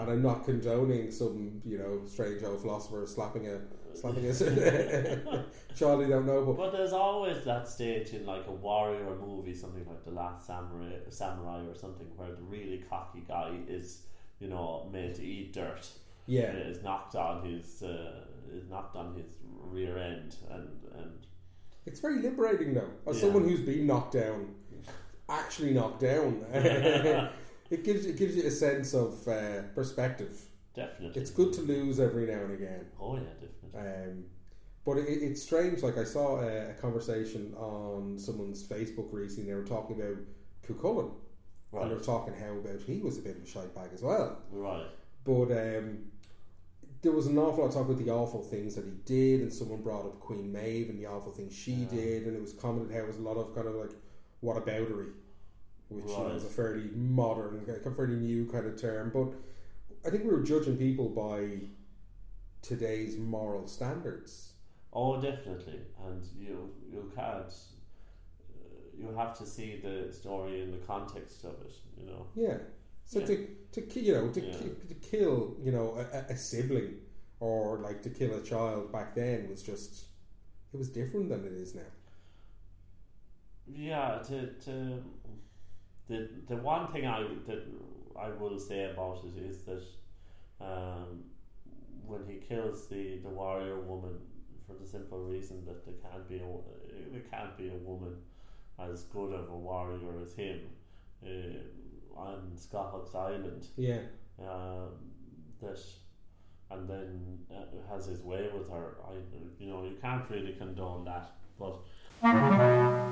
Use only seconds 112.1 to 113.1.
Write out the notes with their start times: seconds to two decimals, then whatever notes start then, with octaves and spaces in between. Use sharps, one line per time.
112.24 A#3
112.32 A2
112.40 C#3
112.48 G3
112.56 B2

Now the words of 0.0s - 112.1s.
and I'm not condoning some you know strange old philosopher slapping a slapping a child he don't know, but But there's always that stage in like a warrior movie, something like The Last Samurai, Samurai or something, where the really cocky guy is, you know, made to eat dirt. yeah, Is knocked on his uh, is knocked on his rear end, and and it's very liberating though. As Yeah. someone who's been knocked down, actually knocked down, it gives it gives you a sense of uh, perspective. definitely It's good to lose every now and again. Oh yeah, definitely. Um, but it, it's strange. Like I saw a, a conversation on someone's Facebook recently. They were talking about Cucullin, and they were Right. talking how about he was a bit of a shite bag as well. right. But um, there was an awful lot of talk about the awful things that he did, and someone brought up Queen Maeve and the awful things she Yeah. did, and it was commented how it was a lot of kind of like whataboutery, which you know, Right. is a fairly modern, a fairly new kind of term. But I think we were judging people by today's moral standards. Oh, definitely, and you you can't. You have to see the story in the context of it. You know. Yeah. So Yeah. to to ki- you know to, Yeah. ki- to kill you know a, a- sibling or like to kill a child back then was just it was different than it is now. Yeah, to to the the one thing I that I will say about it is that um, when he kills the, the warrior woman for the simple reason that there can't be a there can't be a woman as good of a warrior as him uh, on Scáthach's Island Yeah. um, that and then uh, has his way with her. I you know you can't really condone that, but